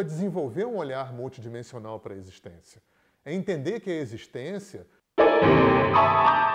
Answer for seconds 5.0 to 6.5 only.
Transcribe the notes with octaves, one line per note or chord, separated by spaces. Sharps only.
E4 A4 A#4 D5 G#5
G1 D#2 C3 G4
E5 G#5 A5 B5 C#6 D#6
A5 A#5 D6 G6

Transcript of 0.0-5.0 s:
desenvolver um olhar multidimensional para a existência. É entender que a existência